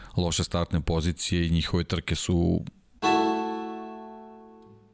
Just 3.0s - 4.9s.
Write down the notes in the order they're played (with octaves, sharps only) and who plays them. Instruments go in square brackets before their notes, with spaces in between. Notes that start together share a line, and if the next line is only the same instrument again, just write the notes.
[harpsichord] A3 E4 F#4 E5 A5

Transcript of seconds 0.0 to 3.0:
loše startne pozicije i njihove trke su